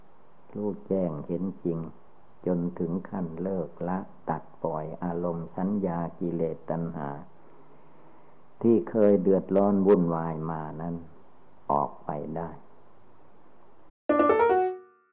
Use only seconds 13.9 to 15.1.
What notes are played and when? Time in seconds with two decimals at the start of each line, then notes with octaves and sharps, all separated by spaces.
14.09 D4
14.19 D4
14.29 A4
14.39 A#4
14.49 F#4